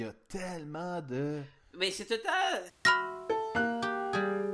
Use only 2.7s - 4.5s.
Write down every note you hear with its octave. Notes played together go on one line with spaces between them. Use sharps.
F#4 E5 B5 C6 F6 A#6
A4
A#3 F#6
G4
G3 G#4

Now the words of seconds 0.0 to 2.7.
a tellement de. Mais c'est tout le temps